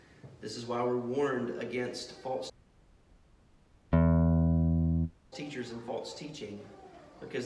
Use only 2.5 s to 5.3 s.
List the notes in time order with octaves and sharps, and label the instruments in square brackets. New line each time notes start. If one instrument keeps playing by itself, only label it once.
[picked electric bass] E2